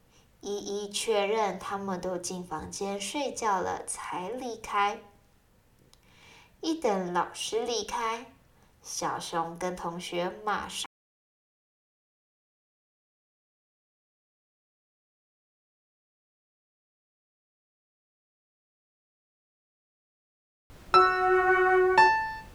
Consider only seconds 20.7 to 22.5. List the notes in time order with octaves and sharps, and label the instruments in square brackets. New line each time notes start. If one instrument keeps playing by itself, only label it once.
[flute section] F#4 [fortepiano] E6
[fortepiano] A5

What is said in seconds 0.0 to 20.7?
一一确认他们都进房间睡觉了，才离开。一等老师离开，小熊跟同学马上